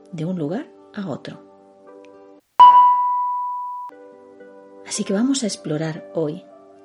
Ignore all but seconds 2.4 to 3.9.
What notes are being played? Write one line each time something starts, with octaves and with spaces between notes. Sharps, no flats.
B5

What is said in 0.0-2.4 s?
de un lugar a otro.